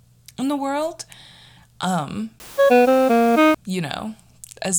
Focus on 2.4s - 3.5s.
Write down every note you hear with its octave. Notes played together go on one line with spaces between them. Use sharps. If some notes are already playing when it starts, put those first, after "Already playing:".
C#5
B3
C4
A#3
D#4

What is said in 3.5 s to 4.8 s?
you know, as